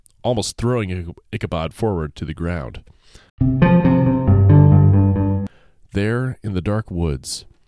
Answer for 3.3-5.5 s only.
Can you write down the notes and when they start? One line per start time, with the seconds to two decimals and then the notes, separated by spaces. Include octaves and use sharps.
3.41 C3
3.62 F3
3.84 C3
4.06 C3
4.28 G2
4.49 D3
4.72 G2
4.93 G2
5.16 G2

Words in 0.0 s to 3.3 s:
almost throwing Ichabod forward to the ground.